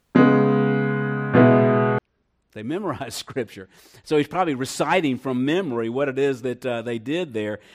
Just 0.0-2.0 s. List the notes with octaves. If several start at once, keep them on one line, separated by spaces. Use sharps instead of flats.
C#3 G#3 B3
B2 G#3 B3 E4